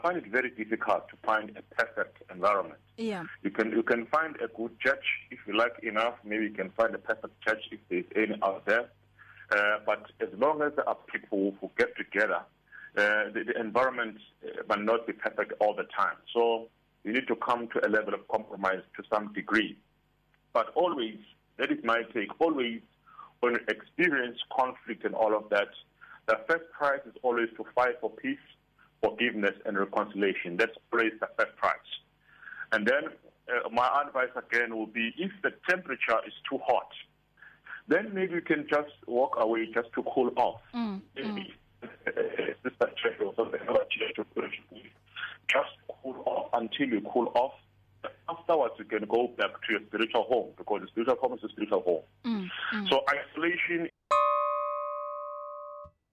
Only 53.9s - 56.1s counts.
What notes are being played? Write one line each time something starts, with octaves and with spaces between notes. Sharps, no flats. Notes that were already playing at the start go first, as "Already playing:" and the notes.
D5 C6 C#6 D#6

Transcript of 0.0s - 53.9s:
find it very difficult to find a perfect environment. Yeah. You can you can find a good church if you like enough. Maybe you can find a perfect church if there's any out there. Uh, but as long as there are people who get together, uh, the, the environment uh, might not be perfect all the time. So you need to come to a level of compromise to some degree. But always, that is my take. Always, when you experience conflict and all of that, the first prize is always to fight for peace, forgiveness, and reconciliation. That's always the first prize. And then uh, my advice again will be if the temperature is too hot, then maybe you can just walk away just to cool off. Mm. Maybe church or church, just cool off until you cool off. Afterwards, you can go back to your spiritual home because the spiritual home is a spiritual home. Mm. Mm. So isolation